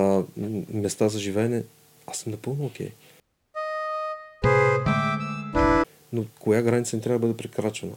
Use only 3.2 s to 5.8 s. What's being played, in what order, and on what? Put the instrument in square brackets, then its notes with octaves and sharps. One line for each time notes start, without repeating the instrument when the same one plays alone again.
[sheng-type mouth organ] D#5
[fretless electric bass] A2 C3 [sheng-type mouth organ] G#4 B4 C5
[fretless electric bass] D3 G#3 A3 [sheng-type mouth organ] E5 G5 D6
[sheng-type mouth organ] E6
[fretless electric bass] E1 A1 [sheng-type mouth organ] D4 E4 B4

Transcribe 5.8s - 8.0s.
Но коя граница не трябва да бъде прекрачвана?